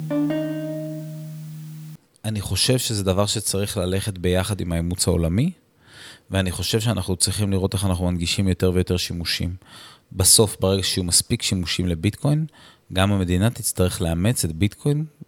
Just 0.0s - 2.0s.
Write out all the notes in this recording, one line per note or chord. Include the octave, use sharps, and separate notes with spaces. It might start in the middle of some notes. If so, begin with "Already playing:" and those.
Already playing: D#2 D#3
D4
D#4